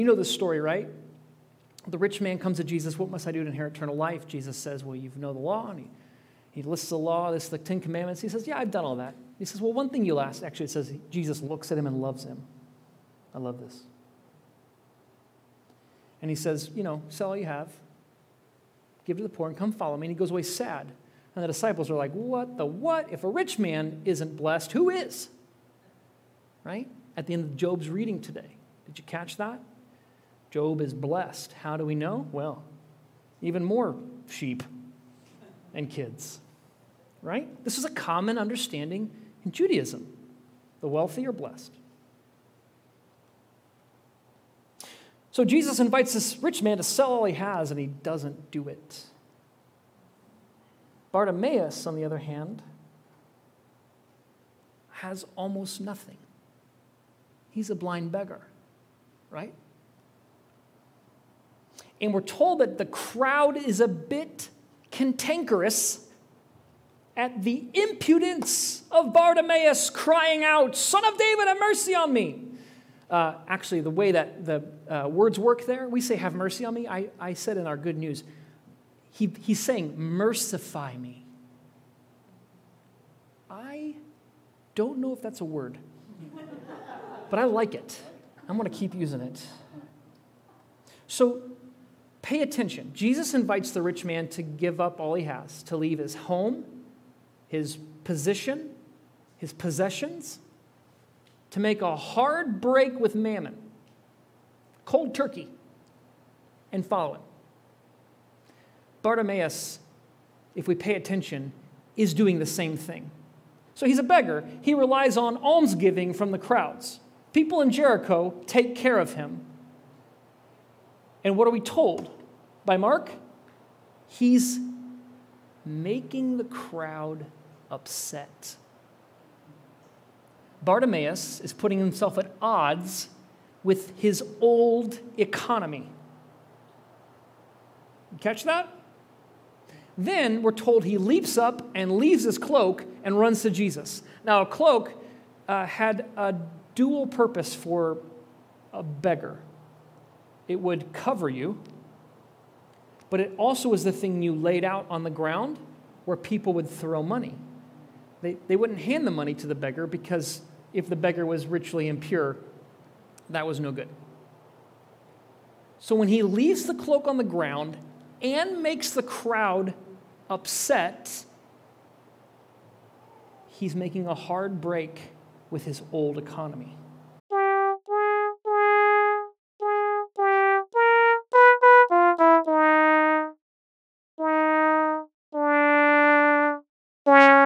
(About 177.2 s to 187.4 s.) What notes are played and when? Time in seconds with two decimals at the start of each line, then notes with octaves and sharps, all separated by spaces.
177.32 G4
177.89 G#4
178.46 G#4
179.61 G#4
180.18 G4
180.75 A#4
181.33 B4
181.62 B4
181.91 F4
182.19 E4
182.48 D#4
184.20 D#4
185.35 D4
187.07 C#4